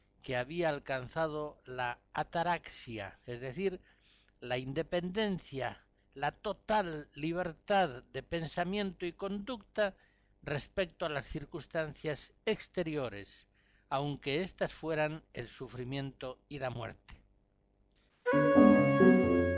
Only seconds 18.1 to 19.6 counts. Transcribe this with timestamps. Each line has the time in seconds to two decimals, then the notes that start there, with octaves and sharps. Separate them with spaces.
18.26 B4
18.32 D3 C#5
18.55 G#3 B3 D4
18.78 C#3
19.00 F#3 B3
19.23 F2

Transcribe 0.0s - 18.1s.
que había alcanzado la ataraxia, es decir, la independencia, la total libertad de pensamiento y conducta respecto a las circunstancias exteriores, aunque éstas fueran el sufrimiento y la muerte.